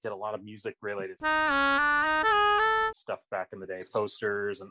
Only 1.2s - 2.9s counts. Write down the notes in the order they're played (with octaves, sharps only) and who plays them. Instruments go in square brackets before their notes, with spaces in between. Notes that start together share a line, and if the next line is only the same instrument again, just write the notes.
[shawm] D#4
C#4
D4
D#4
A4
G#4
A4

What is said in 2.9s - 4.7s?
stuff back in the day, posters and